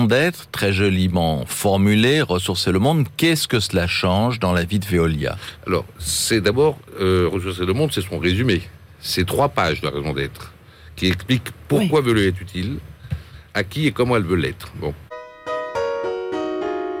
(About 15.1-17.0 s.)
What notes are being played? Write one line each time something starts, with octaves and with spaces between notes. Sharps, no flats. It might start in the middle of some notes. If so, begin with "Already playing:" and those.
Already playing: B4 D#5
B4 D#5
A#4 C#5
F#4 A#4
D#4 F#4
F4 G#4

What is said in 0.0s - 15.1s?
d'être, très joliment formulée, ressourcer le monde, qu'est-ce que cela change dans la vie de Veolia? Alors, c'est d'abord, euh, Ressourcer le monde, c'est son résumé. C'est trois pages de la raison d'être, qui explique pourquoi Veolia est utile, à qui et comment elle veut l'être. Bon,